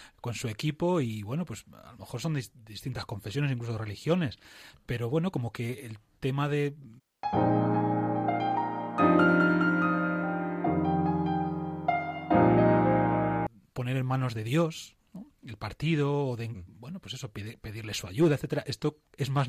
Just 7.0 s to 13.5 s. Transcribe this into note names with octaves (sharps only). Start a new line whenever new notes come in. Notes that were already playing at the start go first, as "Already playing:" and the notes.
G#5
A#1 A#2 G#3 C4 D#4 G5
G#5
G5
F5
G5
A#5
G2 F3 C4 D#4 D#6
F6
F6
F6
D#6
G5
F2 D#3 G3 F5
G5
G#5
G5
F5
C2 A#2 F3 C4 D#4 F5
D#5
C5
D#5